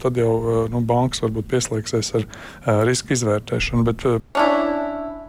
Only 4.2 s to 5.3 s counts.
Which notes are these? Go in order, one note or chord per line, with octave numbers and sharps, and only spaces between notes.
C#4 D4 E4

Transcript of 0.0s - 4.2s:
tad jau uh, nu, bankas varbūt pieslēgsies ar uh, riska izvērtēšanu. Bet uh,